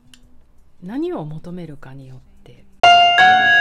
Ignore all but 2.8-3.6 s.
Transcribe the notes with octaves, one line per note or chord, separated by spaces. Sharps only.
F5 F7
F#5 G#6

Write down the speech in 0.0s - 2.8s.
何を求めるかによって